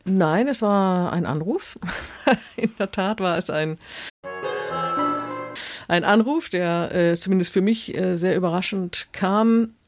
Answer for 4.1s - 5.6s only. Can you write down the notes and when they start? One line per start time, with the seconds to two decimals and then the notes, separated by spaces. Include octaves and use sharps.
4.24 F#2 C#5
4.43 B2 B3 G#4 C5
4.70 E2 C4 E6
4.97 A#2 D4 B5
5.27 C5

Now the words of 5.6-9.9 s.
ein Anruf, der äh, zumindest für mich äh, sehr überraschend kam,